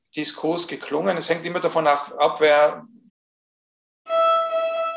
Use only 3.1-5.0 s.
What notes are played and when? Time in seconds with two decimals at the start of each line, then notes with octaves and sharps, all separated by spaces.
4.08 E5
4.49 E5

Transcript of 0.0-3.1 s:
Diskurs geklungen. Es hängt immer davon ab, wer,